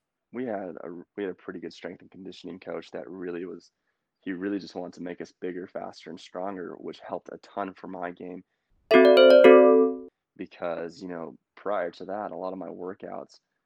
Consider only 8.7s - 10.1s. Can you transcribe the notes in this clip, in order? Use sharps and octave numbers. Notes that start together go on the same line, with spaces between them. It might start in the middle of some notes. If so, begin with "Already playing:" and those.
C4 F#4 A4 E5
D5
C5
D5
C4 F#4 A4